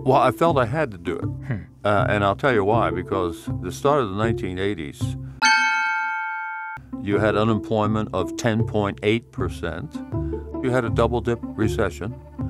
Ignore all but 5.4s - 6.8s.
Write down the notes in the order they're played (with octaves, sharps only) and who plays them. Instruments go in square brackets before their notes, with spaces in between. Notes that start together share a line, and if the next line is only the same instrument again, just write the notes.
[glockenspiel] A5 F6 G6 A6 C#7 G7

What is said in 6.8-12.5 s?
you had unemployment of 10.8%. You had a double dip recession.